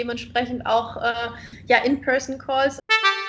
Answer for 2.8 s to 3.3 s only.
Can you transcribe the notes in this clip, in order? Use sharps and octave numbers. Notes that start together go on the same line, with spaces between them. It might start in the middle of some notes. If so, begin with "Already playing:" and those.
A4
G4